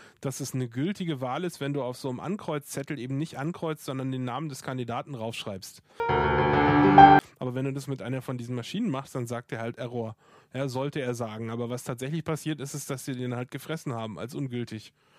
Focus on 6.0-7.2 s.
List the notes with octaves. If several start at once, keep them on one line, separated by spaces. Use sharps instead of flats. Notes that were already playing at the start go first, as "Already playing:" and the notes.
Already playing: A#4
D2
D2
D2
D3
D3
G3
D3 G5